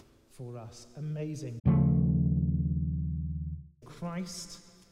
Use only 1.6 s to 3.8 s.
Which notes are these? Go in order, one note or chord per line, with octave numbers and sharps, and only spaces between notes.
D#2 C#3 F3 A3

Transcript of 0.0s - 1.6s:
for us. Amazing.